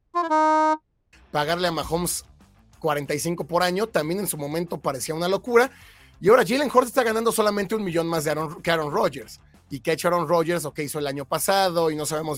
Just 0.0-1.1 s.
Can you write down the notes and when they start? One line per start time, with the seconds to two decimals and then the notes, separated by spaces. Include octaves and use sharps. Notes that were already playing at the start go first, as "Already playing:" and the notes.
0.15 F4
0.22 E4
0.30 D#4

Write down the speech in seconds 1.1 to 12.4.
pagarle a Mahomes 45 por año, también en su momento parecía una locura. Y ahora Jalen Hurts está ganando solamente un millón más de que Aaron Rodgers. Y que ha hecho Aaron Rodgers o que hizo el año pasado y no sabemos